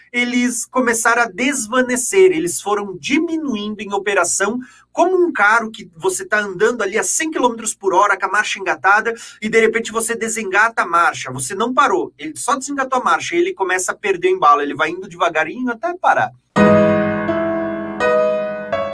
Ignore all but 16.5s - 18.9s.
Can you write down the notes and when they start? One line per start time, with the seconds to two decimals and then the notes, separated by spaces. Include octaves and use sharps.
16.56 G#1 G2 E3 G#3 B4 D#5
17.28 E4
18.00 B4 D#5
18.72 C#5 E5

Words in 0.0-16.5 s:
eles começaram a desvanecer, eles foram diminuindo em operação, como um carro que você está andando ali a 100 km por hora com a marcha engatada e de repente você desengata a marcha, você não parou, ele só desengatou a marcha e ele começa a perder embalo, ele vai indo devagarinho até parar,